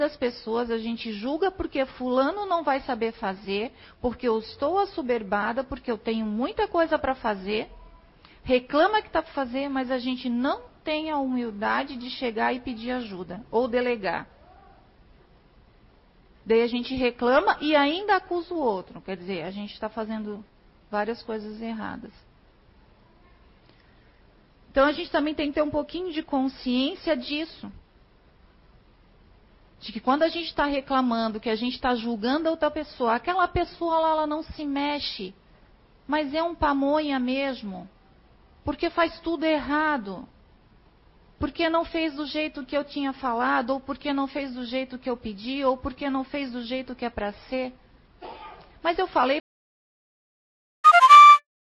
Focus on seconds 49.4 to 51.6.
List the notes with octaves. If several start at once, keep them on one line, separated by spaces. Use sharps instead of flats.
D#6
F5
C6
D6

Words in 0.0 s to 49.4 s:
das pessoas, a gente julga porque fulano não vai saber fazer, porque eu estou assoberbada, porque eu tenho muita coisa para fazer reclama que está para fazer, mas a gente não tem a humildade de chegar e pedir ajuda ou delegar. Daí a gente reclama e ainda acusa o outro. Quer dizer, a gente está fazendo várias coisas erradas. Então a gente também tem que ter um pouquinho de consciência disso. De que quando a gente está reclamando, que a gente está julgando a outra pessoa, aquela pessoa lá ela não se mexe, mas é um pamonha mesmo porque faz tudo errado, porque não fez do jeito que eu tinha falado, ou porque não fez do jeito que eu pedi, ou porque não fez do jeito que é para ser. Mas eu falei